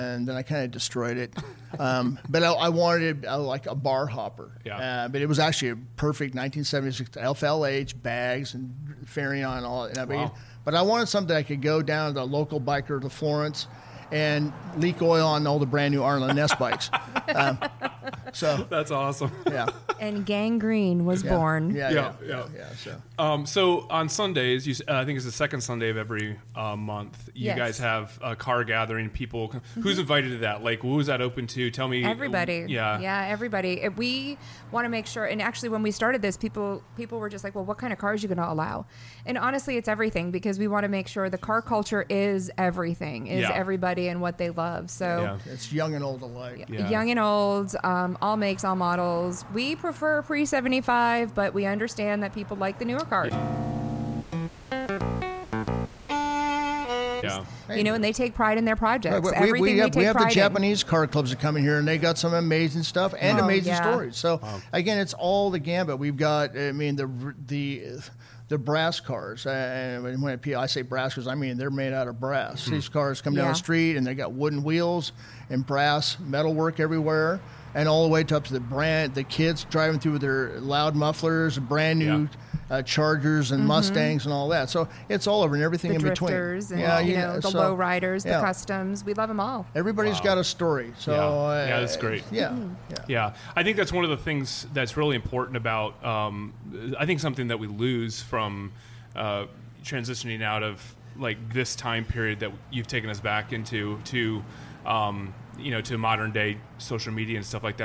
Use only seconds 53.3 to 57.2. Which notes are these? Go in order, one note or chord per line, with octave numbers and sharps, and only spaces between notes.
D2 A#2
E3
C4
G3
A#1
F#4
A2
A#1
D4
B3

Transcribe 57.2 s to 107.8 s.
Yeah. You know, and they take pride in their projects. Right, we- Everything we, they have, take we have the pride in. Japanese car clubs that come in here, and they got some amazing stuff and Oh, amazing yeah. stories. So again, it's all the gambit. We've got, I mean, the the the brass cars. Uh, And when I say brass cars, I mean they're made out of brass. These cars come down Yeah. the street, and they got wooden wheels and brass metalwork everywhere. And all the way to up to the brand, the kids driving through with their loud mufflers, brand new Yeah. uh, Chargers and Mustangs and all that. So it's all over and everything Mm-hmm. the in between. drifters and you know the so- low riders, yeah. the customs. We love them all. Everybody's Wow. got a story. So Yeah. uh, Yeah, that's great. Yeah, Mm-hmm. yeah. Yeah, I think that's one of the things that's really important about. Um, I think something that we lose from uh, transitioning out of like this time period that you've taken us back into to. Um, you know, to modern day social media and stuff like that.